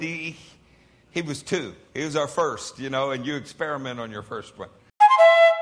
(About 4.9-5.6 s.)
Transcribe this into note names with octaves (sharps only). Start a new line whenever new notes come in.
G#5
C6
E5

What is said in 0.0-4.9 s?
He, he was two. He was our first, you know, and you experiment on your first one.